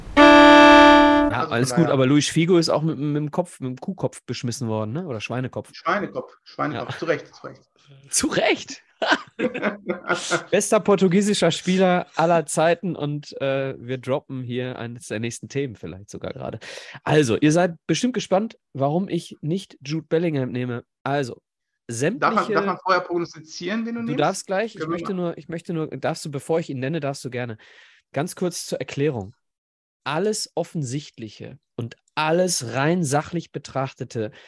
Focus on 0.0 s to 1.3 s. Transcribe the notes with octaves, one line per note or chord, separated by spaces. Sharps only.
D4 E4